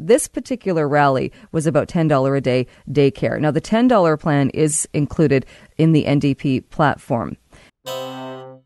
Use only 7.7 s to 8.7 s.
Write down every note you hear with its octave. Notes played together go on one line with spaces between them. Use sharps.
C3 B3 C5 D#5 E5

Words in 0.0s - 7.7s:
This particular rally was about $10 a day daycare. Now, the $10 plan is included in the NDP platform.